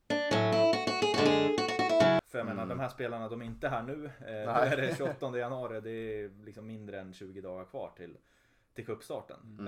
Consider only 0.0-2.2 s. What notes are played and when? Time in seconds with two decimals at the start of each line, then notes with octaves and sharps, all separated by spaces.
0.10 D4
0.31 A2 F#3 C#4
0.52 E4
0.73 F#4
0.87 F#4
1.02 G#4
1.14 F#2 D3 G#3 F#4
1.25 G#4
1.58 F#4
1.68 F#4
1.79 F#4
1.89 E4
2.00 C#3 F#3